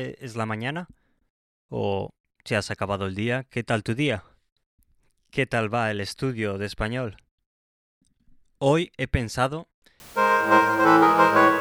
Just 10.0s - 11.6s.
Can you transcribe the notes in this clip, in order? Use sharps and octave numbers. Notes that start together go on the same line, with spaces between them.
G#3 A#4 C5
A2
A#4 C5
A2
C5
E3 A4 B4
G#4 A#4
G#3
A#4 C5
A2
B4 C#5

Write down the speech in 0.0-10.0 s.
¿E- ¿Es la mañana? ¿O si has acabado el día? ¿Qué tal tu día? ¿Qué tal va el estudio de español? Hoy he pensado